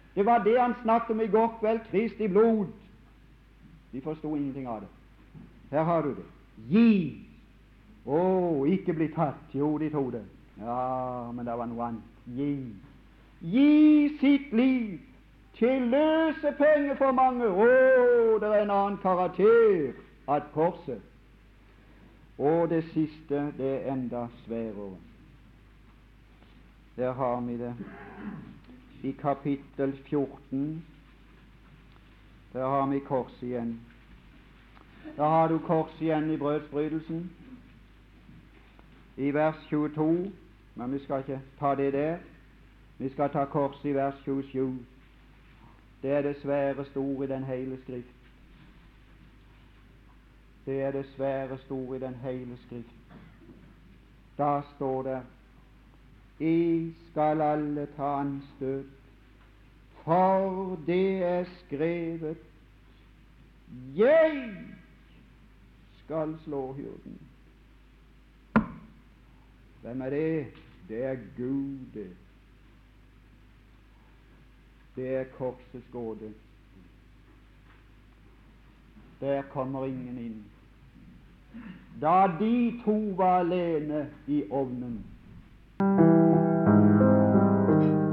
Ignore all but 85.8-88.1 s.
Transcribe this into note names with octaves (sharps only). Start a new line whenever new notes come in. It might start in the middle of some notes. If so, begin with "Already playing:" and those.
Already playing: G3
E3
E3
G#2
C4
G3
D#3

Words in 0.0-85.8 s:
Det var det han snakket om i går kveld, Kristi blod. De forsto ingenting av det. Her har du det. Gi! Å, oh, ikke bli tatt. Jo, de tok det. Ja, men det var noe annet. Gi. Gi sitt liv til løse penger for mange. Å, det er en annen karakter at korset Og det siste, det er enda sværere. Der har vi det. I kapittel 14 der har vi korset igjen. Da har du korset igjen i brødsbrytelsen. I vers 22, men vi skal ikke ta det der. Vi skal ta korset i vers 27. Det er det sværeste ord i den hele Skrift. Det er det sværeste ord i den hele Skrift. Da står det I skal alle ta anstøt, for det er skrevet Jeg skal slå hyrden. Hvem er det? Det er Gud, det. Er korsets gåte. Der kommer ingen inn. Da de to var alene i ovnen,